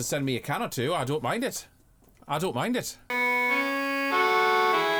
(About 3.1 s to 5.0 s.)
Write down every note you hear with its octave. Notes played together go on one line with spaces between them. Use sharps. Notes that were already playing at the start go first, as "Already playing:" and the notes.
Already playing: B3
C#4
F#4 A4
E4 G#4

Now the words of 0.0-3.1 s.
send me a can or two, I don't mind it. I don't mind it.